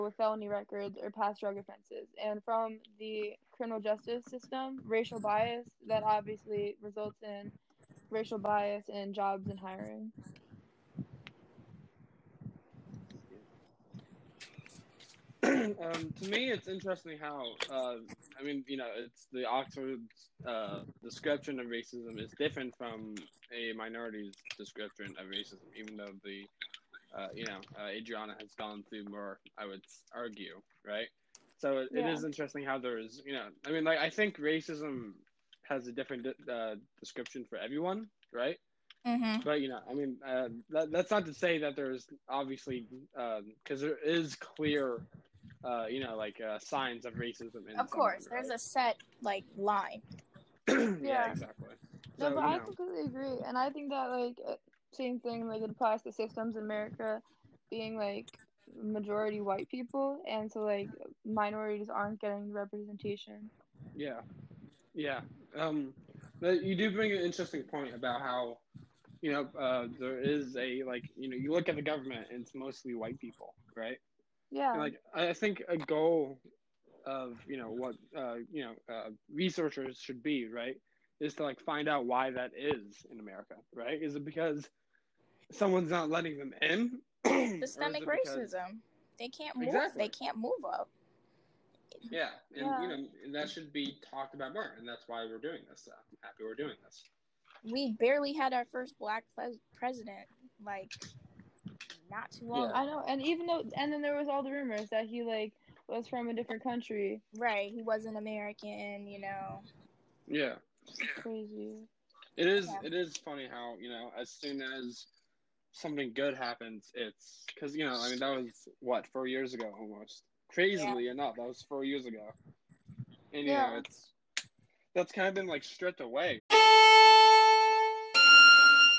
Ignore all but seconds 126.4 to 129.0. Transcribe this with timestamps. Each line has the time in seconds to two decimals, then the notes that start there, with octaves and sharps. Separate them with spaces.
126.51 A4
128.15 F6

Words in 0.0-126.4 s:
with felony records or past drug offenses. And from the criminal justice system, racial bias that obviously results in racial bias in jobs and hiring. um, to me, it's interesting how, uh, I mean, you know, it's the Oxford uh, description of racism is different from a minority's description of racism, even though the, uh, you know, uh, Adriana has gone through more, I would argue, right? So it, yeah. it is interesting how there's, you know, I mean, like, I think racism has a different uh, description for everyone, right? Mm-hmm. But you know, I mean, uh, that, that's not to say that there's obviously because um, there is clear, uh, you know, like uh, signs of racism. In of course, there's right? a set like line. yeah, yeah, exactly. So, no, but I know. completely agree, and I think that like uh, same thing like it applies to systems in America being like majority white people, and so like minorities aren't getting representation. Yeah, yeah, um, you do bring an interesting point about how, you know, uh, there is a like, you know, you look at the government and it's mostly white people, right? Yeah. And, like, I think a goal of you know what uh, you know uh, researchers should be right is to like find out why that is in America, right? Is it because someone's not letting them in? Systemic racism. Because... They can't move. Exactly. They can't move up. Yeah, and yeah. you know and that should be talked about more, and that's why we're doing this. Uh, I'm happy we're doing this. We barely had our first black president, like not too long. Yeah. I know, and even though, and then there was all the rumors that he like was from a different country. Right, he wasn't American, you know. Yeah. crazy. It is. Yeah. It is funny how you know as soon as something good happens, it's because you know I mean that was what four years ago almost. Crazily yeah. enough, that was four years ago, and yeah. know it's that's kind of been like stripped away,